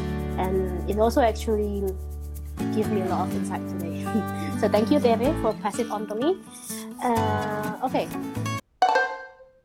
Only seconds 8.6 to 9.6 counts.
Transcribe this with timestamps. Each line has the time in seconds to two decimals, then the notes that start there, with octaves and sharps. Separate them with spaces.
8.82 F#5
8.89 A5
8.95 C5